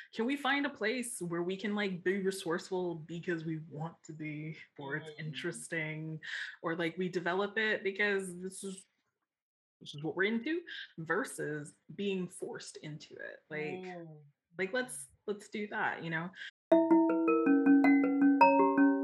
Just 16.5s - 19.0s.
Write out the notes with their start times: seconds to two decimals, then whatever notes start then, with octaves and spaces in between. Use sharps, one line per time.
16.72 E4 E5
16.91 E4
17.10 B4
17.28 A#4
17.46 C#4
17.66 C#4
17.84 C#4 F#5
18.04 B4
18.22 C#4
18.41 C#5 A#5
18.59 G4
18.78 C#4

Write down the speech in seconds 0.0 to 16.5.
can we find a place where we can like be resourceful because we want to be or it's Mhm. interesting or like we develop it because this is this is what we're into versus being forced into it like Mm. like let's let's do that you know